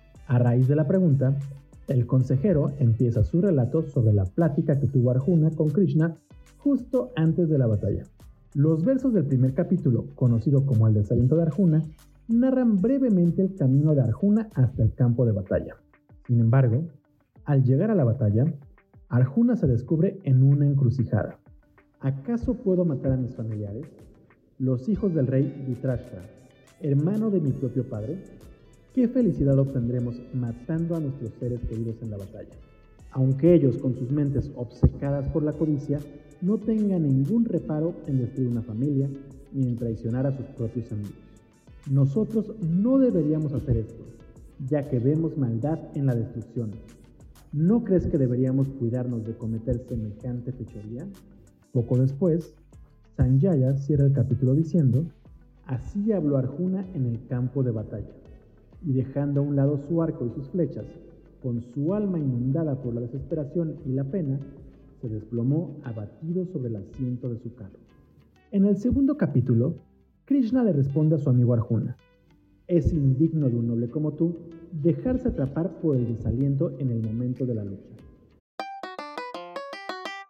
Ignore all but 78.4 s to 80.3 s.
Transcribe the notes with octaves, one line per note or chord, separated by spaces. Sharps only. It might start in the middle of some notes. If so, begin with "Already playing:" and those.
G5
F#4
D4
B4
F3
C#5
G4
F#4
G4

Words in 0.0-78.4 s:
A raíz de la pregunta, el consejero empieza su relato sobre la plática que tuvo Arjuna con Krishna justo antes de la batalla. Los versos del primer capítulo, conocido como el desaliento de Arjuna, narran brevemente el camino de Arjuna hasta el campo de batalla. Sin embargo, al llegar a la batalla, Arjuna se descubre en una encrucijada. ¿Acaso puedo matar a mis familiares? Los hijos del rey Dhritarashtra, hermano de mi propio padre. ¿Qué felicidad obtendremos matando a nuestros seres queridos en la batalla? Aunque ellos, con sus mentes obcecadas por la codicia, no tengan ningún reparo en destruir una familia ni en traicionar a sus propios amigos. Nosotros no deberíamos hacer esto, ya que vemos maldad en la destrucción, ¿No crees que deberíamos cuidarnos de cometer semejante fechoría? Poco después, Sanjaya cierra el capítulo diciendo, Así habló Arjuna en el campo de batalla, y dejando a un lado su arco y sus flechas, con su alma inundada por la desesperación y la pena, se desplomó abatido sobre el asiento de su carro. En el segundo capítulo, Krishna le responde a su amigo Arjuna, es indigno de un noble como tú dejarse atrapar por el desaliento en el momento de la lucha.